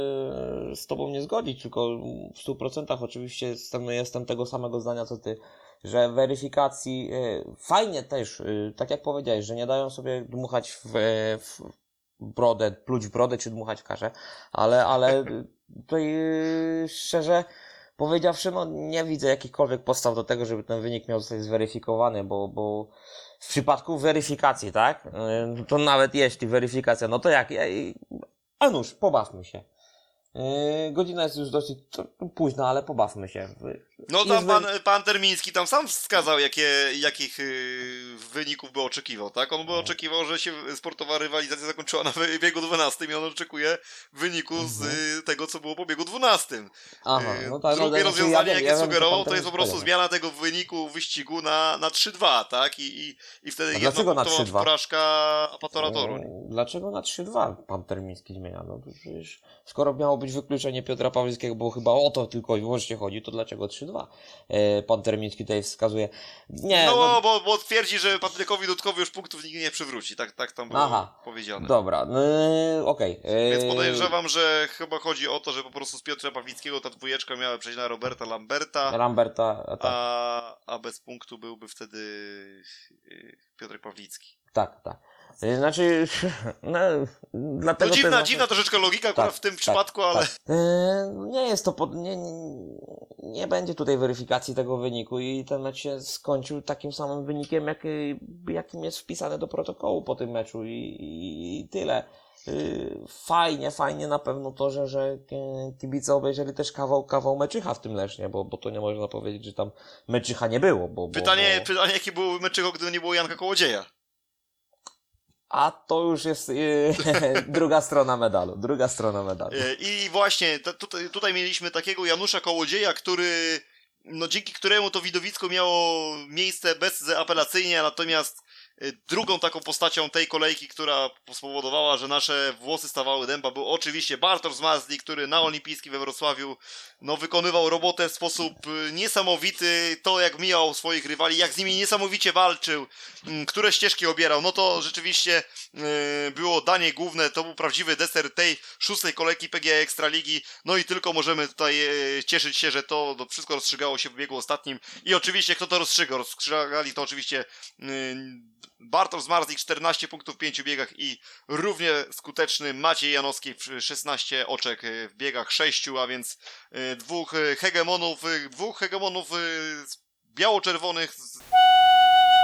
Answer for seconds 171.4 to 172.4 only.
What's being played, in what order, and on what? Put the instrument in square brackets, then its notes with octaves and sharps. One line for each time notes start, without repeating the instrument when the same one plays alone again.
[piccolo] F#5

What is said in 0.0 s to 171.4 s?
z tobą nie zgodzić, tylko w stu procentach oczywiście jestem, jestem tego samego zdania co ty, że weryfikacji yy, fajnie też, yy, tak jak powiedziałeś, że nie dają sobie dmuchać w, w brodę, pluć w brodę czy dmuchać w kaszę, ale, ale tutaj yy, szczerze powiedziawszy, no nie widzę jakichkolwiek podstaw do tego, żeby ten wynik miał zostać zweryfikowany, bo, bo w przypadku weryfikacji, tak? To nawet jeśli weryfikacja, no to jak? A nuż, pobawmy się. Godzina jest już dosyć późna, ale pobawmy się. No Jest tam pan, pan Termiński tam sam wskazał, jakie, jakich y, wyników by oczekiwał, tak? On by No. oczekiwał, że się sportowa rywalizacja zakończyła na biegu 12 i on oczekuje wyniku z Mhm. y, tego, co było po biegu 12. Aha, Y, no tak. Drugie no, znaczy, rozwiązanie, ja wiem, jakie ja sugerował, to jest po prostu zmiana tego wyniku wyścigu na, na 3-2, tak? I, i, i wtedy A dlaczego na jednopunktowa 3-2? porażka Apatora Toruń. No, Dlaczego na 3-2 pan Termiński zmienia? No przecież skoro miało być wykluczenie Piotra Pawlickiego, bo chyba o to tylko i wyłącznie chodzi, to dlaczego 3-2? E, pan Termiński tutaj wskazuje. Nie, No, no, bo, bo twierdzi, że Patrykowi Dudkowi już punktów nigdy nie przywróci. Tak, tak tam było Aha. powiedziane. dobra, no, okej. e, Więc podejrzewam, że chyba chodzi o to, że po prostu z Piotra Pawlickiego ta dwójeczka miała przejść na Roberta Lamberta, Lamberta, a, tak, a, a bez punktu byłby wtedy Piotrek Pawlicki. tak, tak. E, Znaczy, no, No dlatego dziwna, ten- dziwna troszeczkę logika Tak, w tym tak, przypadku, ale Tak. E, Nie jest to, pod... nie, nie, będzie tutaj weryfikacji tego wyniku i ten mecz się skończył takim samym wynikiem, jak, jakim jest wpisane do protokołu po tym meczu i, i, i tyle. Fajnie, fajnie na pewno to, że, że e, kibice obejrzeli też kawał, kawał meczycha w tym Lesznie, bo, bo to nie można powiedzieć, że tam meczycha nie było. Bo, pytanie, bo... pytanie jakie byłoby meczycho, gdyby nie było Janka Kołodzieja. A to już jest y, druga strona medalu, druga strona medalu. E, I właśnie tutaj, tutaj mieliśmy takiego Janusza Kołodzieja, który, no dzięki któremu to widowisko miało miejsce bezapelacyjnie, natomiast drugą taką postacią tej kolejki, która spowodowała, że nasze włosy stawały dęba, był oczywiście Bartosz Mazli, który na olimpijskim we Wrocławiu no, wykonywał robotę w sposób e, niesamowity, to jak mijał swoich rywali, jak z nimi niesamowicie walczył, m, które ścieżki obierał, no to rzeczywiście e, było danie główne, to był prawdziwy deser tej szóstej kolejki PGA Ekstraligi, no i tylko możemy tutaj cieszyć się, że to, to wszystko rozstrzygało się w biegu ostatnim. I oczywiście kto to rozstrzygał? Rozstrzygali to oczywiście Bartosz Zmarzik 14 punktów w 5 biegach i równie skuteczny Maciej Janowski 16 oczek w biegach 6, a więc dwóch hegemonów, dwóch hegemonów biało-czerwonych